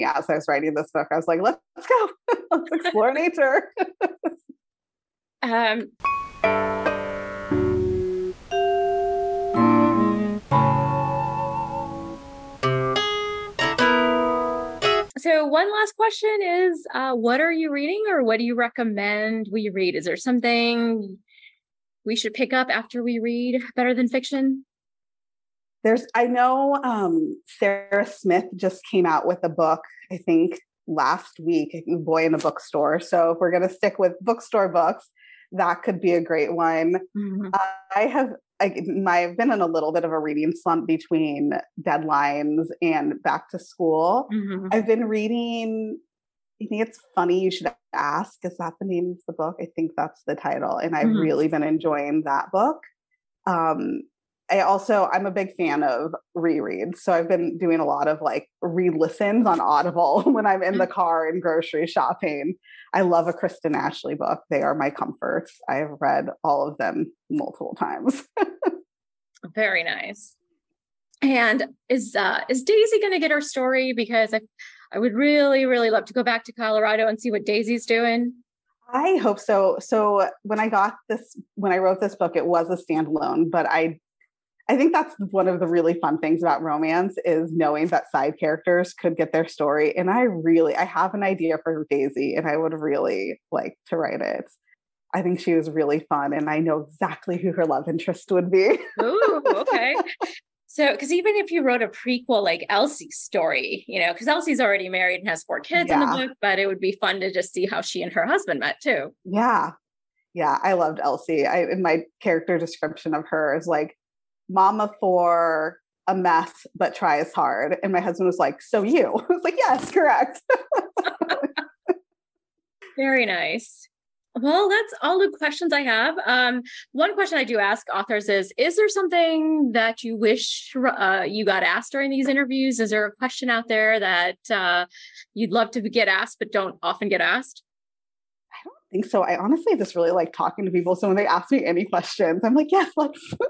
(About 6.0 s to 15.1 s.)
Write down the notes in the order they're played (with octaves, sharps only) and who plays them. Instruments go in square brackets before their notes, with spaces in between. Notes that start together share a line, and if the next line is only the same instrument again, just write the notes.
[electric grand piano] C#6 D#7
[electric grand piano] G2 A4 D7 [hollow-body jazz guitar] E5
[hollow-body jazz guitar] C5 D5 D#5
[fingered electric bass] F1 A2 D4 [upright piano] F#3
[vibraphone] G4 F5
[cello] A#2 D4 [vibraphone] E4 C6
[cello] G#3
[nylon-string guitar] F#2 A2 E3 [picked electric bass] C#3 [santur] C#4 B5 [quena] A5
[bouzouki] C3
G#4
D3 E4 A#5
B3 E4 A#4
F#4 G#4 E5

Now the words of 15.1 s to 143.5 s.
so one last question is uh, what are you reading or what do you recommend we read? Is there something we should pick up after we read Better Than Fiction? There's, I know um, Sarah Smith just came out with a book, I think last week, Boy in a Bookstore. So if we're going to stick with bookstore books, that could be a great one. Mm-hmm. I have I, I've been in a little bit of a reading slump between deadlines and back to school. Mm-hmm. I've been reading. I think it's funny you should ask. Is that the name of the book? I think that's the title, and I've mm-hmm. really been enjoying that book. Um, I also I'm a big fan of rereads. So I've been doing a lot of like re-listens on Audible when I'm in the mm. car and grocery shopping. I love a Kristen Ashley book. They are my comforts. I have read all of them multiple times. Very nice. And is uh is Daisy going to get her story because I I would really really love to go back to Colorado and see what Daisy's doing. I hope so. So when I got this, when I wrote this book, it was a standalone, but I I think that's one of the really fun things about romance is knowing that side characters could get their story. And I really, I have an idea for Daisy and I would really like to write it. I think she was really fun and I know exactly who her love interest would be. Ooh, okay. So, because even if you wrote a prequel like Elsie's story, you know, because Elsie's already married and has four kids yeah. in the book, but it would be fun to just see how she and her husband met too. Yeah. Yeah. I loved Elsie. I, in my character description of her is like, mama for a mess, but tries hard. And my husband was like, So you? I was like, Yes, correct. Very nice. Well, that's all the questions I have. Um, one question I do ask authors is Is there something that you wish uh, you got asked during these interviews? Is there a question out there that uh, you'd love to get asked but don't often get asked? Think so. I honestly just really like talking to people. So when they ask me any questions, I'm like, yes, let's,